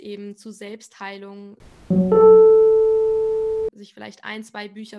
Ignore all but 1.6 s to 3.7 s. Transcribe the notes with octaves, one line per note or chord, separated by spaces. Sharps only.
F#3
A4